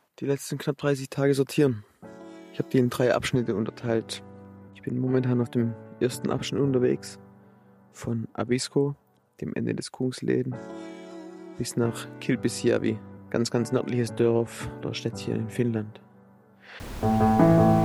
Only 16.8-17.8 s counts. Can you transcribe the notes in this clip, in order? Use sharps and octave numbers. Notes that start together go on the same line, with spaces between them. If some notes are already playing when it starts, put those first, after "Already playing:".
A2
A2
E3
A2